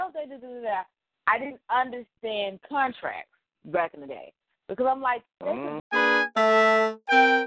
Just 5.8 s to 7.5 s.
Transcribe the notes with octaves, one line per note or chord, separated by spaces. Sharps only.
A#3 D4 G#4 B4 G#5
A3 A4 E5
C4 A#4 G5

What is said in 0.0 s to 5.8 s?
don't they just do that? I didn't understand contracts back in the day because I'm like, they Mhm.